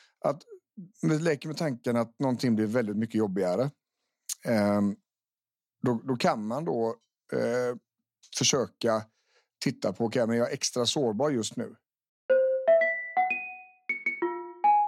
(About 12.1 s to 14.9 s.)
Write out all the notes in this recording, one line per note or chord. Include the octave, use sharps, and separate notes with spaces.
C5
E5
B6
F#5
D#7
C#7
C#7
F4
G#5